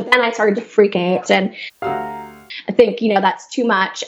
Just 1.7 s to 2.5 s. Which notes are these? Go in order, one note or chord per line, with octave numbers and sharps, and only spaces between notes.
D2 F#4 G4 F5 F#5 A#5 E6 F6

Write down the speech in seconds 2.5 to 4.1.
I think, you know, that's too much.